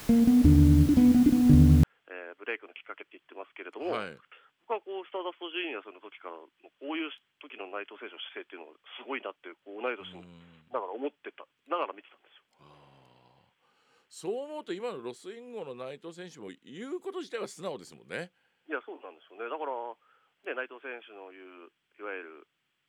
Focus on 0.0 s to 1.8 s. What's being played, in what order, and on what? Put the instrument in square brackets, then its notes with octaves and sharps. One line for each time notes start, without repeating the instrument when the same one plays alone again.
[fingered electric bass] A#3
B3
D#2 D3 D4
D4
B3
B3
D4
B3
D#2 D3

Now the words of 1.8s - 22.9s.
えーブレイクのきっかけって言ってますけれども、はい僕はこうスターダストジュニアスの時から、こういう時の内藤選手の姿勢っていうのはすごいなって、こう同い年の、うんだから思ってた、だから見てたんですよ。そう思うと今のロスインゴの内藤選手も言うこと自体は素直ですもんね。いや、そうなんですよね。だから、ね、内藤選手の言う、いわゆる、